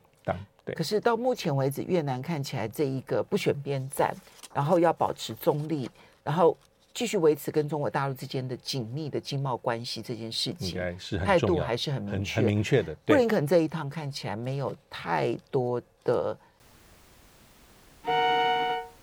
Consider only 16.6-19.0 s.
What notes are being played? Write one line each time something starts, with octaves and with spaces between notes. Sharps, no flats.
A#4 F#5